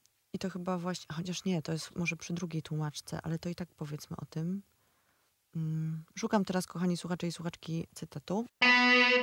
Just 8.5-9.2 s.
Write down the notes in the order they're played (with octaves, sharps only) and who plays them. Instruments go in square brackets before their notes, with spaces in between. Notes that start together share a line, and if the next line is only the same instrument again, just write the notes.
[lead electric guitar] B3